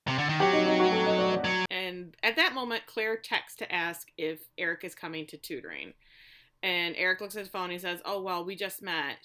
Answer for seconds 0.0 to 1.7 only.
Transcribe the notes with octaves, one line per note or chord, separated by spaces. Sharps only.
C3
D3
D#3
F#3 G4
D#4
D#4
F#4
A4
D#5
D5
D5
F#3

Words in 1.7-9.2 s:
And at that moment, Claire texts to ask if Eric is coming to tutoring. And Eric looks at his phone and he says, Oh, well, we just met.